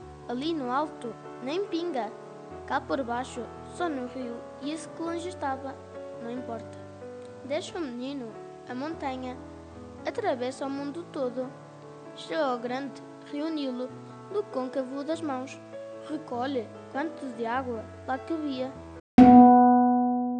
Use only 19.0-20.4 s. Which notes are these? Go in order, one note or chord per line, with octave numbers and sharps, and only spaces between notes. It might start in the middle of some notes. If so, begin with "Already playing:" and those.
B3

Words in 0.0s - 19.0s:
Ali no alto, nem pinga. Cá por baixo, só no rio, e esse que longe estava, não importa. Deixa o menino, a montanha, atravessa o mundo todo. Chegou ao grande rio Nilo, do côncavo das mãos recolhe quanto de água lá cabia,